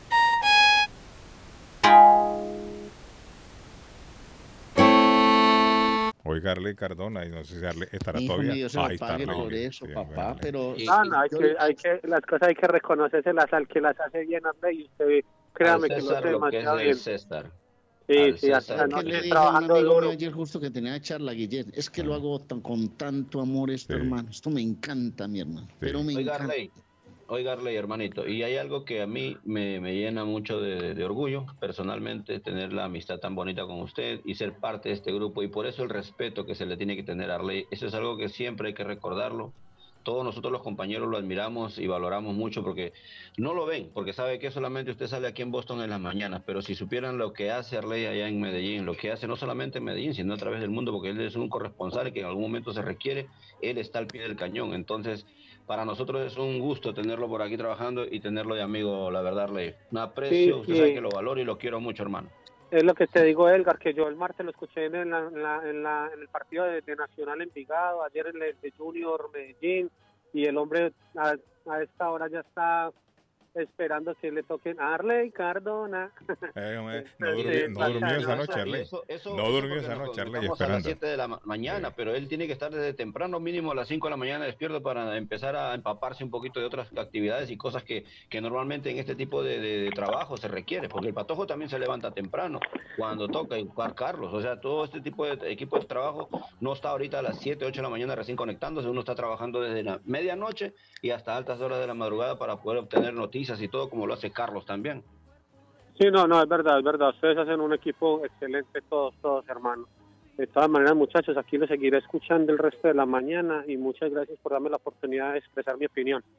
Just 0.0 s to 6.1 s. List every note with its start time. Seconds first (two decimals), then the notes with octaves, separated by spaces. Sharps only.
0.12 A#5
0.43 G#5
1.83 G#3 D#4 F4 G#4 G5 B5
4.78 A3 C4 E4 C#5